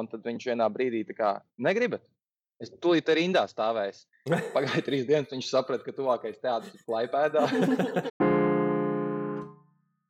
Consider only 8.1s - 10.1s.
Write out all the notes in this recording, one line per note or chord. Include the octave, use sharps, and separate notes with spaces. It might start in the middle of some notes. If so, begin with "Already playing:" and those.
D3 F3 G#3